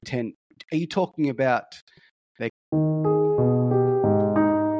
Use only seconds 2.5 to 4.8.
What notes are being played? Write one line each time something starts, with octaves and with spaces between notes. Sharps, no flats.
D#3
G#4
B2
G4
G#2
D#4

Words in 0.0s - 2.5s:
10, are you talking about their